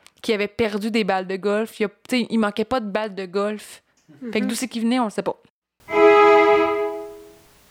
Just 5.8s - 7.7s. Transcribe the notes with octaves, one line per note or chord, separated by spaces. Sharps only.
E4 G#4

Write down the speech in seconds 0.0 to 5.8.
qui avait perdu des balles de golf. Il, il manquait pas de balles de golf. Fait que d'où c'est qui venait, on le sait pas.